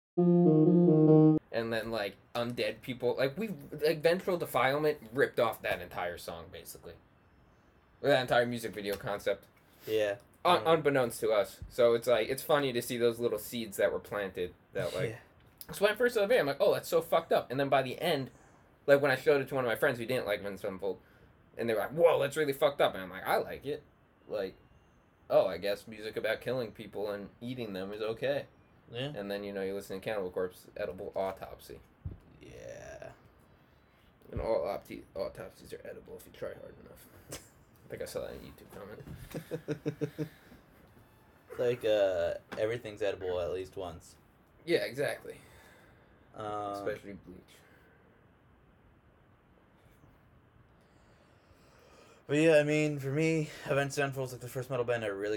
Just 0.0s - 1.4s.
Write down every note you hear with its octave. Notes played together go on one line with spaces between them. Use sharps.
F3
D#3
F3
D#3
D#3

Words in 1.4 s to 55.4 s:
And then like undead people, like we like ventral defilement ripped off that entire song basically, that entire music video concept Yeah. un- Mm. unbeknownst to us. So it's like it's funny to see those little seeds that were planted. That like yeah. so when I first saw the video, I'm like, oh, that's so fucked up. And then by the end, like when I showed it to one of my friends who didn't like Avenged Sevenfold, and they were like, whoa, that's really fucked up. And I'm like, I like it. Like, oh, I guess music about killing people and eating them is okay. Yeah. And then you know you listen to Cannibal Corpse, Edible Autopsy, Yeah. and all opti- autopsies are edible if you try hard enough. I think I saw that in a YouTube comment. like uh, everything's edible at least once. Yeah, exactly. Um, Especially bleach. But yeah, I mean, for me, Avenged Sevenfold's like the first metal band I really